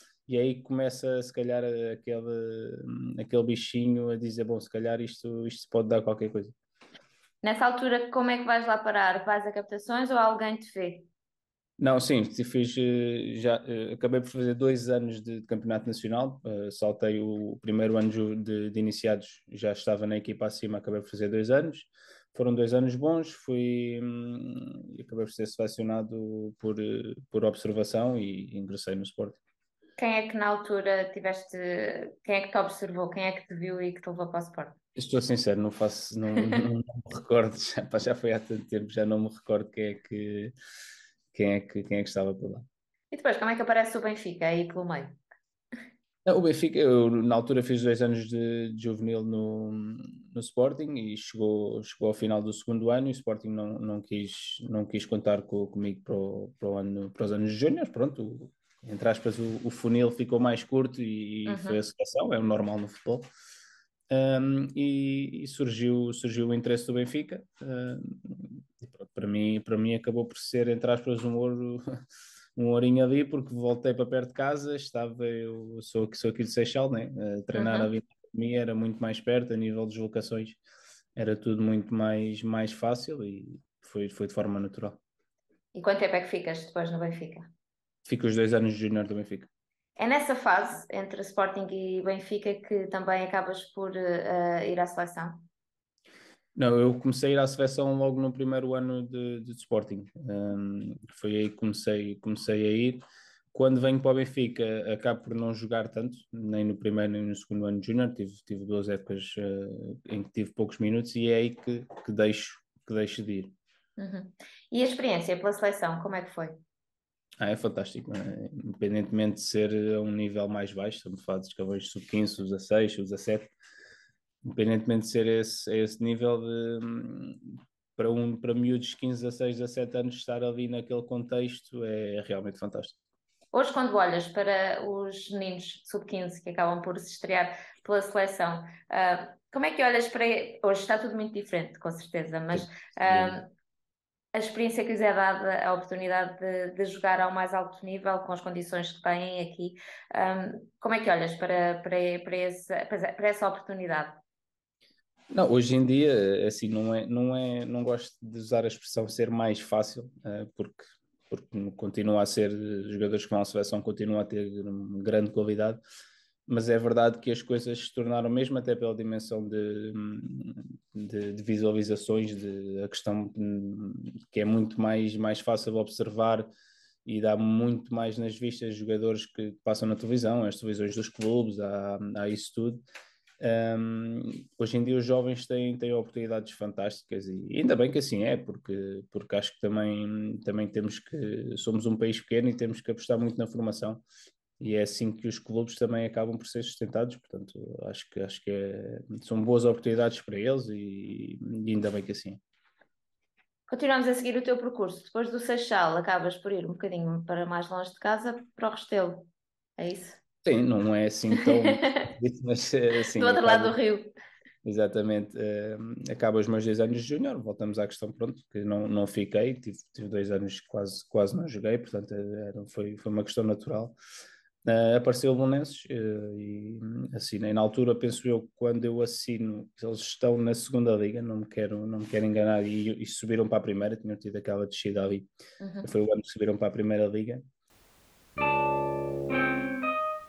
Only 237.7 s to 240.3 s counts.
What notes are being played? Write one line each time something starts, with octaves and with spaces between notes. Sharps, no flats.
C#2 D5 A5
C4 C#5 G5
D#5